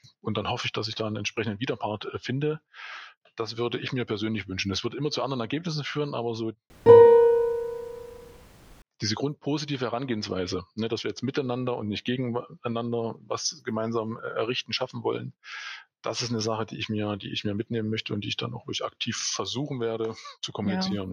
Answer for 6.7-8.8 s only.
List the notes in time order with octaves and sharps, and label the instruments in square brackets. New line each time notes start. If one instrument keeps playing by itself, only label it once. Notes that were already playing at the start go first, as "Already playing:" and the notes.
[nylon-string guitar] A#4 B4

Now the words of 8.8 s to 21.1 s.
diese grundpositive Herangehensweise, ne, dass wir jetzt miteinander und nicht gegeneinander was gemeinsam äh, errichten, schaffen wollen, das ist eine Sache, die ich mir, die ich mir mitnehmen möchte und die ich dann auch ruhig aktiv versuchen werde zu kommunizieren.